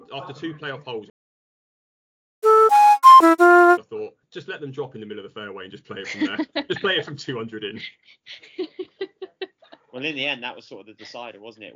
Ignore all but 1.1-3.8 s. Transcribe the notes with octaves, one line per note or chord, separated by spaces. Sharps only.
A4
G#5
C6
E4
F4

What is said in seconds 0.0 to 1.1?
after two playoff holes.